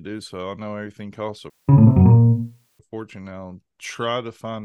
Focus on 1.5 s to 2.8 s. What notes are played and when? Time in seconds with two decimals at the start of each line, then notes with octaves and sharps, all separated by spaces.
1.69 C#3
1.78 A2
1.87 C3
1.96 F#2
2.05 A#2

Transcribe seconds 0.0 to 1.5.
do so, I know everything costs a